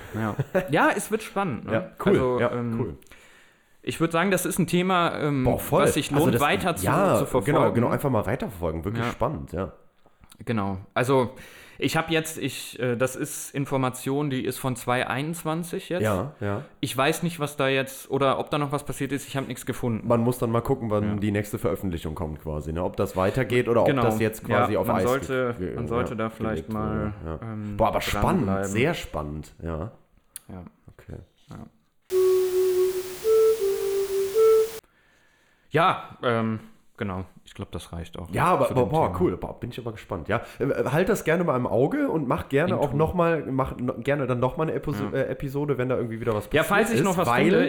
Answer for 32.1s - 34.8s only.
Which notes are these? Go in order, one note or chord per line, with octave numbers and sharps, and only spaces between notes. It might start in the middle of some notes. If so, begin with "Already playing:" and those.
F#4
A4
G4
A4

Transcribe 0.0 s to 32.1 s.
Ja. ja, es wird spannend. Ne? Ja, cool. Also, ja, ähm, cool. Ich würde sagen, das ist ein Thema, ähm, Boah, was sich Also lohnt, das- weiter zu, ja, zu verfolgen. Genau, genau, einfach mal weiterverfolgen. Wirklich Ja. spannend, ja. Genau. Also ich habe jetzt, ich, äh, das ist Information, die ist von 2021 jetzt. Ja, ja. Ich weiß nicht, was da jetzt oder ob da noch was passiert ist. Ich habe nichts gefunden. Man muss dann mal gucken, wann Ja. die nächste Veröffentlichung kommt quasi, ne? Ob das weitergeht oder Genau. ob das jetzt quasi Ja, auf man Eis sollte- ge- ge- man sollte da vielleicht gelegt mal, ja. ähm, Boah, aber spannend, sehr spannend, ja. Ja, Okay.